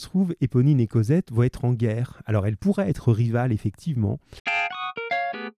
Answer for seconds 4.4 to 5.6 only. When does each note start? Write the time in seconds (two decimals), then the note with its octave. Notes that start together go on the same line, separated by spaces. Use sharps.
4.47 G#4 F5 G5 A5
4.71 F#5 C#6 D#6
4.97 A#4
5.11 C#5 F5
5.33 A3 B3 G4 G#4 B4